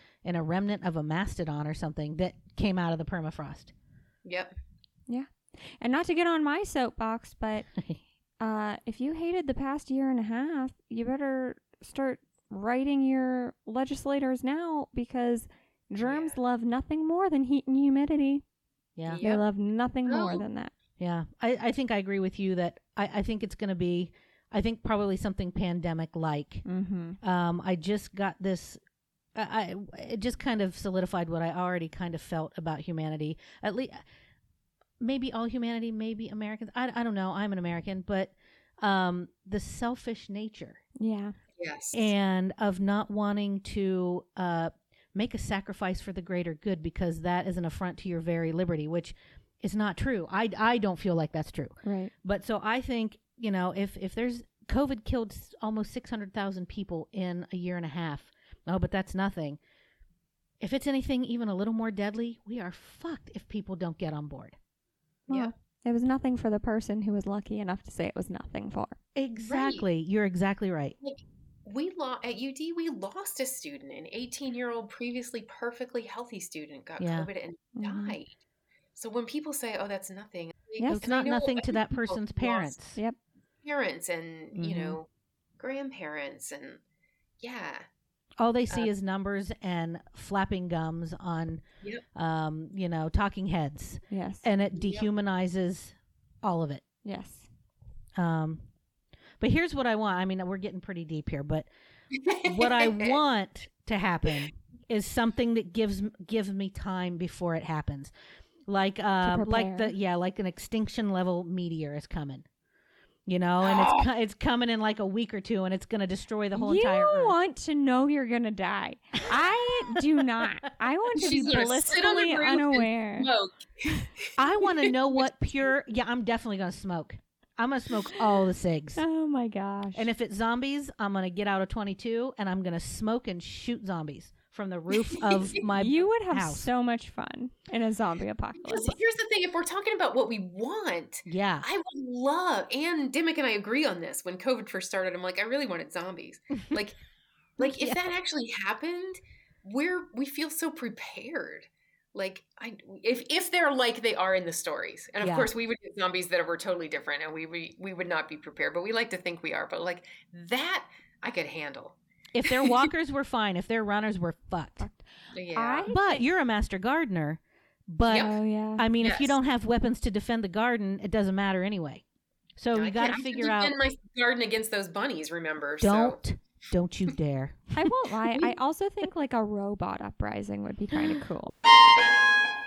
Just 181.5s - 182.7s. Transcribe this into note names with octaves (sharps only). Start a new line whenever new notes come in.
A#5 C6
G#5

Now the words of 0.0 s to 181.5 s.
in a remnant of a mastodon or something that came out of the permafrost. Yep. Yeah. And not to get on my soapbox, but uh, if you hated the past year and a half, you better start writing your legislators now because germs love nothing more than heat and humidity. Yeah, They Yep. love nothing more Oh. than that. yeah. I, I think I agree with you that I, I think it's going to be. I think probably something pandemic like. Mm-hmm. Um, I just got this. I, I it just kind of solidified what I already kind of felt about humanity. At least, maybe all humanity, maybe Americans. I, I don't know. I'm an American, but um, the selfish nature Yeah. Yes. and of not wanting to uh, make a sacrifice for the greater good because that is an affront to your very liberty, which is not true. I, I don't feel like that's true. Right. But so I think, you know, if, if there's COVID killed s- almost 600,000 people in a year and a half. Oh, but that's nothing. If it's anything even a little more deadly, we are fucked if people don't get on board. Yeah. It was nothing for the person who was lucky enough to say it was nothing for. Exactly. You're exactly right. We lost at UD. We lost a student, an 18 year old previously perfectly healthy student, got Yeah. COVID and Mhm. died. So when people say, "Oh, that's nothing," Yes. It's not nothing to that person's parents. Yep. parents, and you Mhm. know, grandparents, and yeah, All they see Uh, is numbers and flapping gums on, Yep. um, you know, talking heads, Yes. and it Yep. dehumanizes all of it. yes. Um, but here's what I want. I mean, we're getting pretty deep here, but what I want to happen is something that gives gives me time before it happens, like uh, like the yeah, like an extinction level meteor is coming. You know, and it's co- it's coming in like a week or two, and it's going to destroy the whole you entire Earth. want to know you're gonna die. I do not. I want to She's be gonna sit on blissfully unaware. smoke. I want to know what pure. Yeah, I'm definitely going to smoke. I'm going to smoke all the cigs. Oh my gosh. And if it's zombies, I'm going to get out a 22 and I'm going to smoke and shoot zombies from the roof of my you would have house. so much fun in a zombie apocalypse. Because here's the thing: if we're talking about what we want, Yeah. I would love. AnDemic and I agree on this. When COVID first started, I'm like, I really wanted zombies. Like, like if that actually happened, we're we feel so prepared. Like, I if if they're like they are in the stories, and of Yeah. course we would get zombies that were totally different, and we we we would not be prepared. But we like to think we are. But like that, I could handle. If their walkers were fine, if their runners were fucked. Yeah. I But you're a master gardener. But Yep. oh yeah. I mean, if you don't have weapons to defend the garden, it doesn't matter anyway. So I you got to I figure can out. defend my garden against those bunnies. Remember? Don't, don't you dare. I won't lie. I also think like a robot uprising would be kind of cool.